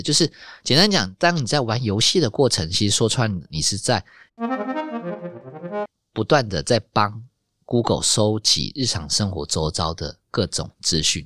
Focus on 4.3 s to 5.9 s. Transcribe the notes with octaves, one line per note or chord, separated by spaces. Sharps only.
A#3
C4
G#3
C4
D#4
A#3
F3
G#3
F3
A#2
C3
D#3
F3
G#3